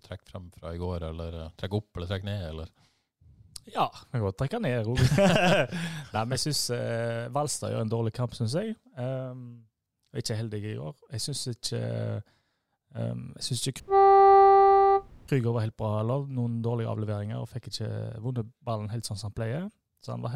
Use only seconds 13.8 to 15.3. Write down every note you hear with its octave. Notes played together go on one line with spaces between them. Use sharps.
G4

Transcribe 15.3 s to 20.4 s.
Krüger var helt bra heller. Noen dårlige avleveringer og fikk ikke vunnet ballen helt sånn som han pleier. Så han var